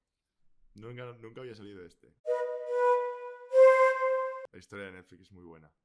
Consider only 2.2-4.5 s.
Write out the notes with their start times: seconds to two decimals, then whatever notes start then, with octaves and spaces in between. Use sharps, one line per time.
2.26 B4 D#5
2.67 B4
3.51 C5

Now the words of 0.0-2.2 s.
Nunca, nunca había salido de este.